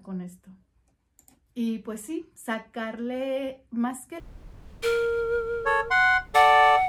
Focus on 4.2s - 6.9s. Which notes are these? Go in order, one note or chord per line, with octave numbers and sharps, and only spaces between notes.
A#4
A4 C#5
F#5 C6
A4 D5 F#5